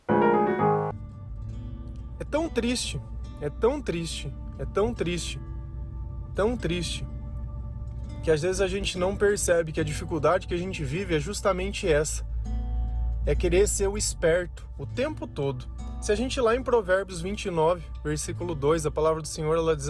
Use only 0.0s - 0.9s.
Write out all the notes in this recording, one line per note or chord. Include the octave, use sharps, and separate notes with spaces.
D2 D3 F3 G#3 B4
A#4
G#4
F#4
G#2 D#3 G#3 G#4